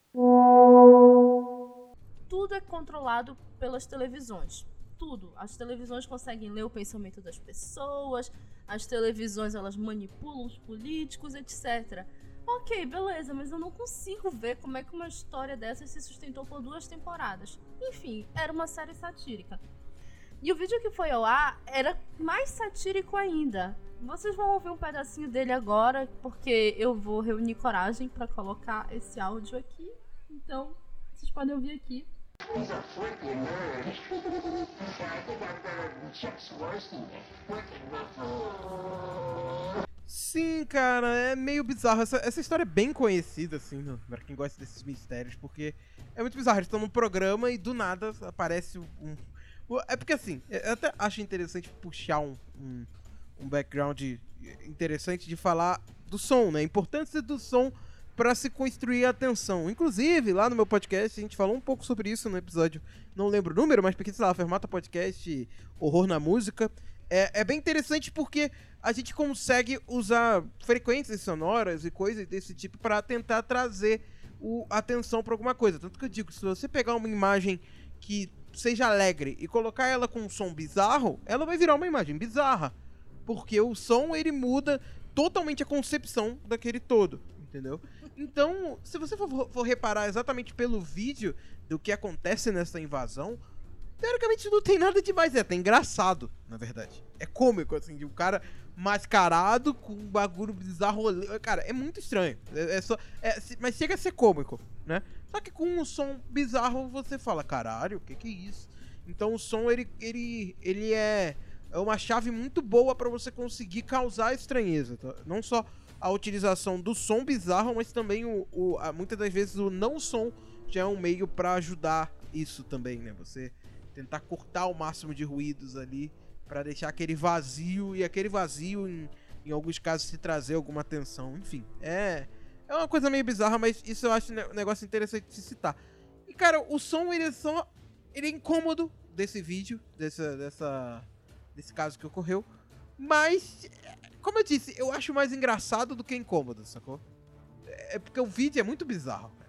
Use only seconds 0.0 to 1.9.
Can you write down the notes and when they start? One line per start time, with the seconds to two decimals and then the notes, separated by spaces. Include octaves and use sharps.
0.17 B3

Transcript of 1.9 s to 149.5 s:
tudo é controlado pelas televisões. Tudo. As televisões conseguem ler o pensamento das pessoas, as televisões elas manipulam os políticos, etc. Ok, beleza, mas eu não consigo ver como é que uma história dessas se sustentou por duas temporadas. Enfim, era uma série satírica. E o vídeo que foi ao ar era mais satírico ainda. Vocês vão ouvir um pedacinho dele agora, porque eu vou reunir coragem para colocar esse áudio aqui. Então, vocês podem ouvir aqui. He's a freaking nerd. I think Chuck Sim, cara, é meio bizarro. Essa, essa história é bem conhecida, assim, no- pra quem gosta desses mistérios, porque é muito bizarro. Eles estão num programa e do nada aparece um. É porque assim, eu até acho interessante puxar um, um, um background interessante de falar do som, né? A importância do som pra se construir a atenção. Inclusive, lá no meu podcast, a gente falou um pouco sobre isso no episódio, não lembro o número, mas porque, sei lá, Fermata Podcast, Horror na Música. É, é bem interessante porque a gente consegue usar frequências sonoras e coisas desse tipo para tentar trazer o, atenção para alguma coisa. Tanto que eu digo, se você pegar uma imagem que seja alegre e colocar ela com um som bizarro, ela vai virar uma imagem bizarra. Porque o som ele muda totalmente a concepção daquele todo, entendeu? Então, se você for, for reparar exatamente pelo vídeo do que acontece nessa invasão, teoricamente não tem nada demais, é até engraçado, na verdade. É cômico, assim, de um cara mascarado com um bagulho bizarro. Cara, é muito estranho. É, é só, é, mas chega a ser cômico, né? Só que com um som bizarro você fala, caralho, o que que é isso? Então o som, ele, ele, ele é, é uma chave muito boa pra você conseguir causar estranheza, tá? Não só a utilização do som bizarro, mas também o, o a- muitas das vezes o não som já é um meio pra ajudar isso também, né? Você tentar cortar o máximo de ruídos ali pra deixar aquele vazio e aquele vazio em, em alguns casos se trazer alguma atenção, enfim. É é uma coisa meio bizarra, mas isso eu acho um negócio interessante de citar. E cara, o som ele é só ele é incômodo desse vídeo, dessa dessa desse caso que ocorreu, mas como eu disse, eu acho mais engraçado do que incômodo, sacou? É porque o vídeo é muito bizarro.